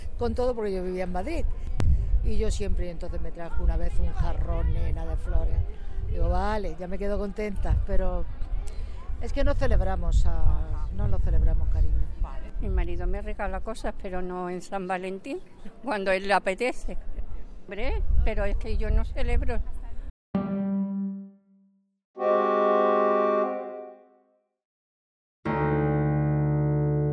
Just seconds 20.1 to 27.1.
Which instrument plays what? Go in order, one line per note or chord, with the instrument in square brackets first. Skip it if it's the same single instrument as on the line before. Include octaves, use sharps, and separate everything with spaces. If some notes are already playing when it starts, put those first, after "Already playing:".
[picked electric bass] G3
[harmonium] G#3 C4 F#4 G4
[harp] D2 D#4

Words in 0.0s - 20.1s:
con todo porque yo vivía en Madrid. Y yo siempre, y entonces me trajo una vez un jarrón nena de flores. Digo, vale, ya me quedo contenta, pero es que no celebramos, a- no lo celebramos, cariño. Mi marido me regala cosas, pero no en San Valentín, cuando él le apetece. Hombre, pero es que yo no celebro